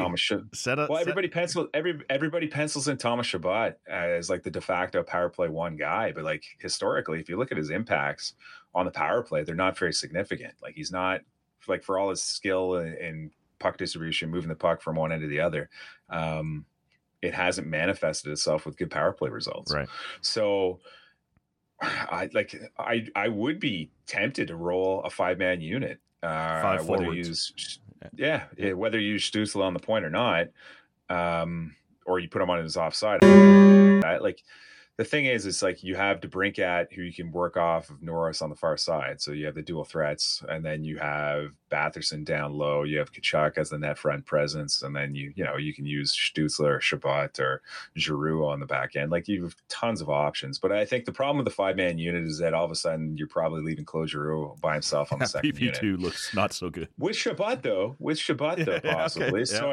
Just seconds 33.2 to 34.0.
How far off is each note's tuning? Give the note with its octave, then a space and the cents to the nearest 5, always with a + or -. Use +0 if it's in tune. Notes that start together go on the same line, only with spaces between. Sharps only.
G3 +20 C#5 +15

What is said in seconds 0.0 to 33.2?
Thomas. Sh- Set up. well, set- everybody pencils every everybody pencils in Thomas Chabot as like the de facto power play one guy, but like historically, if you look at his impacts on the power play, they're not very significant. Like he's not like for all his skill and, and puck distribution, moving the puck from one end to the other. Um, it hasn't manifested itself with good power play results. Right. So I like I I would be tempted to roll a five man unit. Uh, Five forwards. use yeah, yeah, whether you use on the point or not, um, or you put him on his offside.